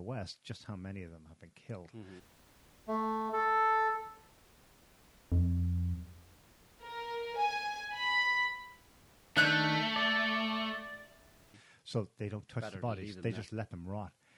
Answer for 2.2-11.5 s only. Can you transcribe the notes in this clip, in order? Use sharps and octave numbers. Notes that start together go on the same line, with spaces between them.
A3
A4
F2
A#4
G#5
B5
D#3 A3 D4 E5 F#6 G6
D5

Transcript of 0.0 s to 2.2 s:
West just how many of them have been killed.